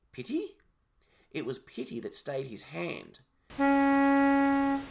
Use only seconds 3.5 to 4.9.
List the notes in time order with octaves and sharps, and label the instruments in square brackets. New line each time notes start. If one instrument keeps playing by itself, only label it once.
[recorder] C#4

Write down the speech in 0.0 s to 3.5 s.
Pity? It was pity that stayed his hand